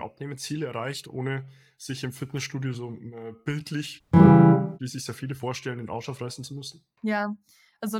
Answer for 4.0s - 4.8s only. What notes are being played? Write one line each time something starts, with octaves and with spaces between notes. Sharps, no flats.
C#3 E3 G3 A3